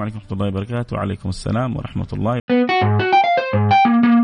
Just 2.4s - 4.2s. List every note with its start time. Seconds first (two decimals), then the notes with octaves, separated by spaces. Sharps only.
2.50 B3
2.69 F#4
2.81 G#2
2.99 F#4
3.13 G5
3.24 F5
3.37 C5
3.53 G#2
3.71 G5
3.85 A#3
4.03 A#3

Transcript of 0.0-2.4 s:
عليكم ورحمة الله وبركاته. وعليكم السلام ورحمة الله